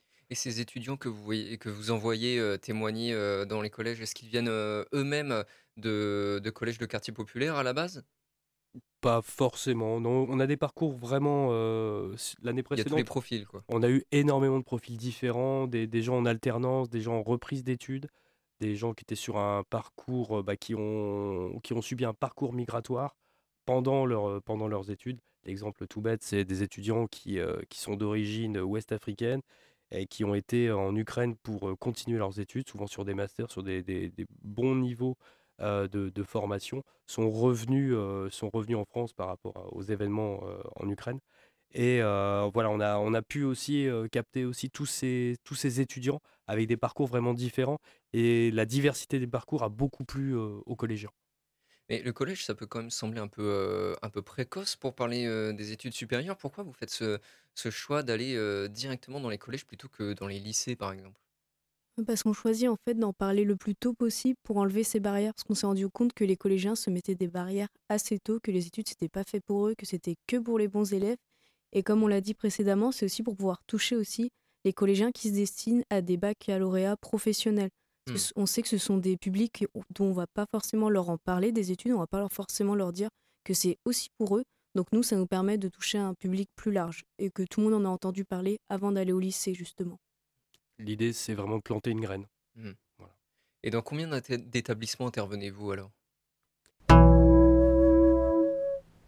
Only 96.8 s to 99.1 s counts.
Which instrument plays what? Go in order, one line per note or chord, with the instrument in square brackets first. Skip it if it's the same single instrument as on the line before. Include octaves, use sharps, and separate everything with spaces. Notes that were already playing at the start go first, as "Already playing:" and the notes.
[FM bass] B1 [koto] E3 [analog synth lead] E4 [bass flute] C#5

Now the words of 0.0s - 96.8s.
Et ces étudiants que vous, voyez, que vous envoyez euh, témoigner euh, dans les collèges, est-ce qu'ils viennent eux-mêmes de, collèges de quartier populaire à la base? Pas forcément. Non, on a des parcours vraiment. L'année précédente. Il y a tous les profils, quoi. On a eu énormément de profils différents, des, des gens en alternance, des gens en reprise d'études des gens qui étaient sur un parcours, euh, bah, qui, ont, qui ont subi un parcours migratoire pendant, leur, pendant leurs études. L'exemple tout bête, c'est des étudiants qui, qui sont d'origine ouest-africaine et qui ont été en Ukraine pour continuer leurs études, souvent sur des masters, sur des, des, bons niveaux de, de, formation, sont revenus, sont revenus en France par rapport aux événements en Ukraine. Et voilà, on a, on a pu aussi capter aussi tous ces, tous ces étudiants avec des parcours vraiment différents. Et la diversité des parcours a beaucoup plu aux collégiens. Mais le collège, ça peut quand même sembler un peu, euh, précoce pour parler euh, des études supérieures. Pourquoi vous faites ce, ce choix d'aller euh, directement dans les collèges plutôt que dans les lycées, par exemple? Parce qu'on choisit en fait d'en parler le plus tôt possible pour enlever ces barrières. Parce qu'on s'est rendu compte que les collégiens se mettaient des barrières assez tôt, que les études, c'était pas fait pour eux, que c'était que pour les bons élèves. Et comme on l'a dit précédemment, c'est aussi pour pouvoir toucher aussi les collégiens qui se destinent à des baccalauréats professionnels. Hmm. On sait que ce sont des publics dont on va pas forcément leur en parler, des études, on va pas leur forcément leur dire que c'est aussi pour eux. Donc nous, ça nous permet de toucher un public plus large et que tout le monde en a entendu parler avant d'aller au lycée, justement. L'idée, c'est vraiment de planter une graine. Hmm. Et dans combien d'établissements intervenez-vous alors?